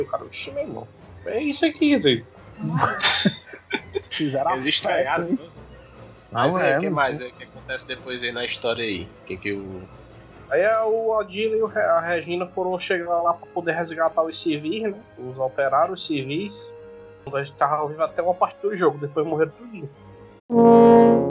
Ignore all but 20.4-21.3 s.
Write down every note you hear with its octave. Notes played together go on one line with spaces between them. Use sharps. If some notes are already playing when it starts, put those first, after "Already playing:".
F2 C#3 F3 A#3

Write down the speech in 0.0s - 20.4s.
O cara, oxi, meu irmão, é isso aqui, velho. Fizeram a Eles estranharam, festa, né? Mas Não é, é, o que mais é que acontece depois aí na história aí? O que que o... Aí a- o Adila e o Re- a Regina foram chegar lá pra poder resgatar os civis, né? Os operários civis. A gente tava vivo até uma parte do jogo, depois morreram tudinho.